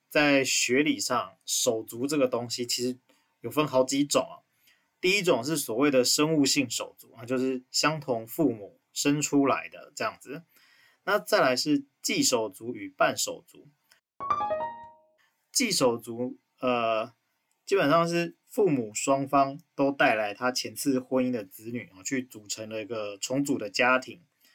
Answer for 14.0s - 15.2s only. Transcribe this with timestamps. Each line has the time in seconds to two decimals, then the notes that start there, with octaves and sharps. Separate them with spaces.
14.20 C#6
14.30 D6
14.40 G#5
14.50 D#5
14.60 A#5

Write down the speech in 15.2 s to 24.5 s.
继手足呃，基本上是父母双方都带来他前次婚姻的子女啊，去组成了一个重组的家庭。